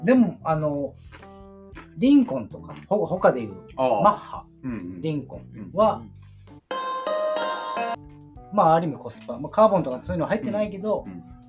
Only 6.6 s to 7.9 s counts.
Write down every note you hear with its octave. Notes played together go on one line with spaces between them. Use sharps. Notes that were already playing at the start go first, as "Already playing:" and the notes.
C5
D#5
A#4
C5
A#3